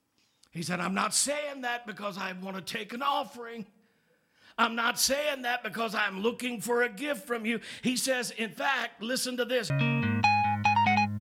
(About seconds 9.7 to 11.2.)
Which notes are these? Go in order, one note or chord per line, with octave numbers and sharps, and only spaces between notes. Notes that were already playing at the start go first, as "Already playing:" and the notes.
Already playing: C#3 D#5
A#3
G#2
G#2 G#5
G#2
G#2 G#5
A#5
G#3 F#5
G#5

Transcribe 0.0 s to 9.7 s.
He said, I'm not saying that because I want to take an offering. I'm not saying that because I'm looking for a gift from you. He says, in fact, listen to this.